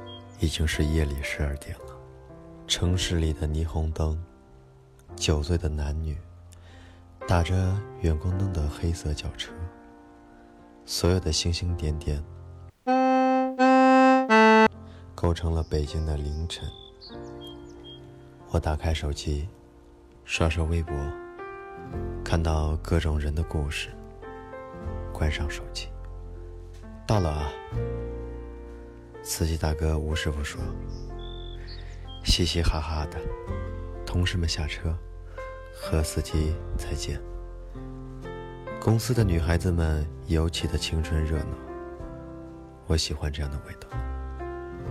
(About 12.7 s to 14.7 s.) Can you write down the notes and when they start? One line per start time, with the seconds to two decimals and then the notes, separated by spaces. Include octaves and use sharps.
12.88 C4
13.59 C4
14.30 A3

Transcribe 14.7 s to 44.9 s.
构成了北京的凌晨。我打开手机，刷刷微博，看到各种人的故事。关上手机。到了啊！司机大哥吴师傅说：“嘻嘻哈哈的，同事们下车，和司机再见。公司的女孩子们尤其的青春热闹，我喜欢这样的味道。